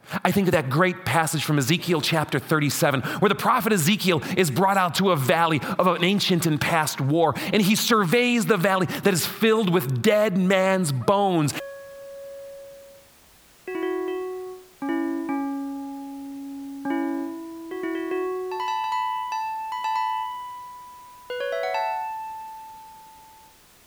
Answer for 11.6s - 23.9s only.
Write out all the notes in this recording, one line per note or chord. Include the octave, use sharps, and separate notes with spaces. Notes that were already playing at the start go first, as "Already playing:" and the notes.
Already playing: C#5
F#4
E4
F#4
F#4
C#4
E4
C#4
C#4
E4
F#4
E4
F#4
F#4
A5
B5
A5
A5
B5
A5
B5
A5
B5
B4
C#5
E5
F#5
A5